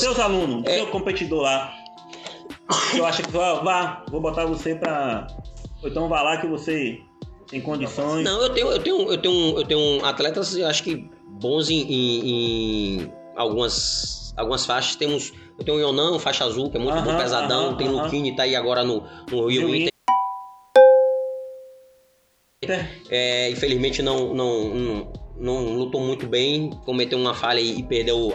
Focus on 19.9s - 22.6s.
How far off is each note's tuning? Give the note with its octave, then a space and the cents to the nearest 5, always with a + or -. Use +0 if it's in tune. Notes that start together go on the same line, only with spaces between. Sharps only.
G5 -30 B5 +0
C5 +0 G#5 -20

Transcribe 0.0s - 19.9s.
seus alunos, do É. seu competidor lá. Eu acho que vá, vá, vou botar você pra. Então vá lá que você tem condições. Não, eu tenho, eu tenho, eu tenho, eu tenho atletas, eu acho que bons em, em- em algumas, algumas faixas. Temos, eu tenho o Yonan, faixa azul, que é muito bom, pesadão. aham, tem aham. Luquini, tá aí agora no, no Rio Inter.